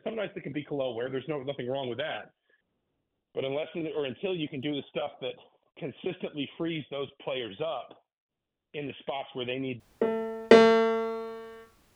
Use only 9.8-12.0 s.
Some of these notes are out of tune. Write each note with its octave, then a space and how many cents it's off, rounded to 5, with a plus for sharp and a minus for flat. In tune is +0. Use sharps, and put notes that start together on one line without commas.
A3 +30
A3 +45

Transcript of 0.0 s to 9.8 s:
Sometimes it can be Kel'el Ware. There's no nothing wrong with that. But unless or until you can do the stuff that consistently frees those players up in the spots where they need